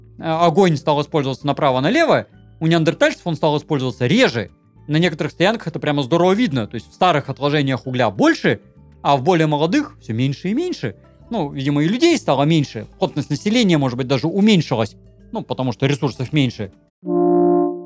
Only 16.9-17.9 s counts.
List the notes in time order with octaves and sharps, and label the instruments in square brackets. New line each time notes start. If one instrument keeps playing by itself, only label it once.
[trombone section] F3 D4 F4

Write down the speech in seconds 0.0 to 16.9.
э, огонь стал использоваться направо-налево, у неандертальцев он стал использоваться реже. На некоторых стоянках это прямо здорово видно. То есть в старых отложениях угля больше, а в более молодых все меньше и меньше. Ну, видимо, и людей стало меньше. Плотность населения, может быть, даже уменьшилась. Ну, потому что ресурсов меньше.